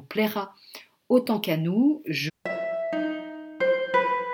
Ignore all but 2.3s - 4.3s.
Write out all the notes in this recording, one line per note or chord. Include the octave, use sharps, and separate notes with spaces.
E5
D#4
C5
B4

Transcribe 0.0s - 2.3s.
plaira autant qu'à nous. Je